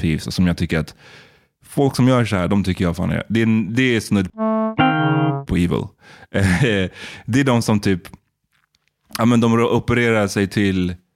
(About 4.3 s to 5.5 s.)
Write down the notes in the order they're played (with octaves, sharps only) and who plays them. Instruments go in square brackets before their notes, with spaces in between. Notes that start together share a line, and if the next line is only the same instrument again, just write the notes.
[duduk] A3
[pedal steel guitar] D#3 F5 G5 [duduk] C4
[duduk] C#3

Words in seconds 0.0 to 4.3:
peeves, som jag tycker att folk som gör så här, de tycker jag fan är, det är, det är snudd